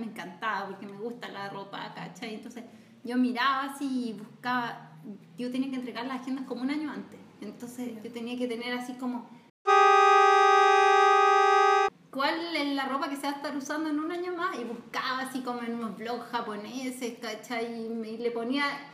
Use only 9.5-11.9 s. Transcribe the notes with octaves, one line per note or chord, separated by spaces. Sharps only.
G4 G#4 D#6